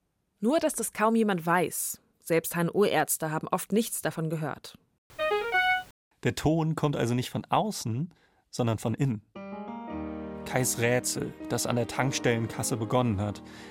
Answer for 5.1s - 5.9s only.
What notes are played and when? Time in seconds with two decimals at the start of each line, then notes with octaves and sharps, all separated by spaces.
5.19 D#5
5.30 G#4
5.41 A#4
5.53 F#5